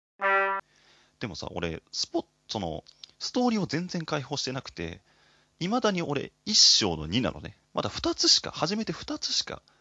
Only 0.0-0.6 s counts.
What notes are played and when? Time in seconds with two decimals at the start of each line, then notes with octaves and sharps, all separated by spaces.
0.20 G3